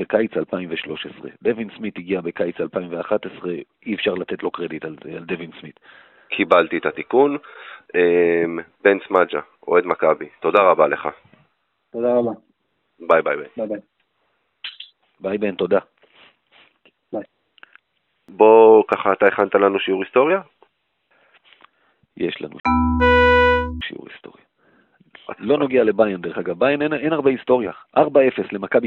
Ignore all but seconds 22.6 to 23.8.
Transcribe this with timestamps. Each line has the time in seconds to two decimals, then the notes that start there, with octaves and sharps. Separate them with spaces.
22.65 D#2 B3 E6
23.01 B4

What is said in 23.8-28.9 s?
שיעור היסטוריה. לא נוגע לבאיירן דרך אגב, באיירן אין, אין הרבה היסטוריה. 4-0 למכבי